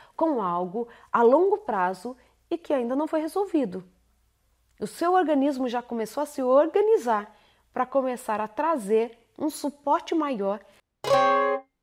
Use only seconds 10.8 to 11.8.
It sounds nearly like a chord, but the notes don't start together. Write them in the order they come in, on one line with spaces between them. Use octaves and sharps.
G#4 B4 C#5 C4